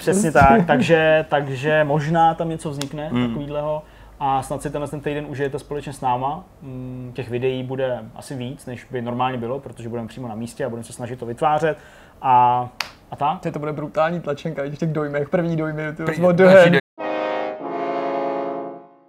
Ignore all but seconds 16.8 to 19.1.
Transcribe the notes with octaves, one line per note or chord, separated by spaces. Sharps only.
D#2 G#2 C#3 C4 D#4 D#5
C#3 E3 F3 A3 C#4